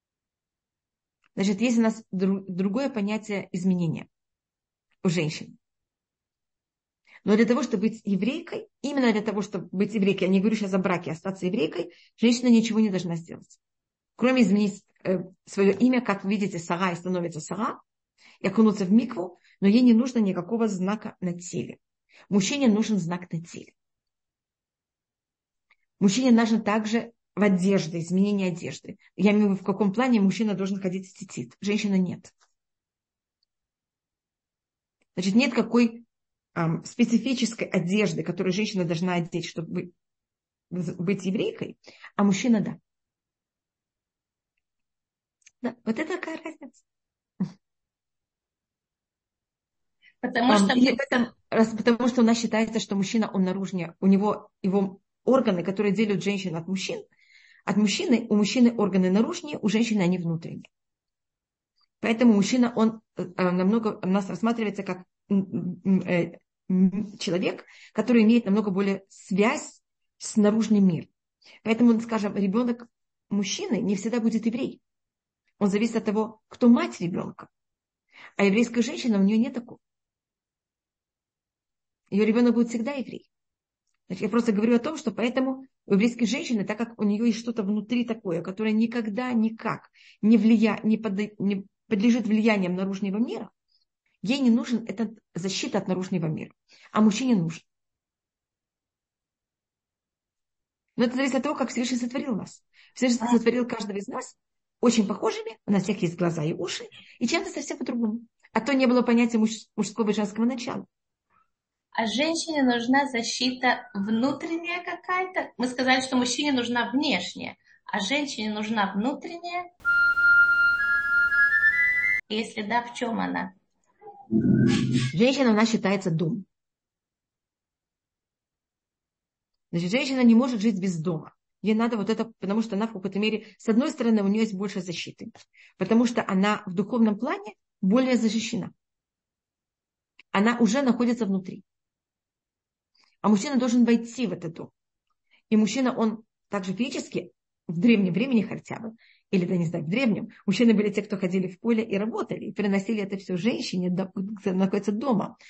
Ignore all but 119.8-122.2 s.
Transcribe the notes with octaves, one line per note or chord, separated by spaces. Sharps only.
F6
F6
F6
G#6
F6
G#6
A6
A6
B6
C7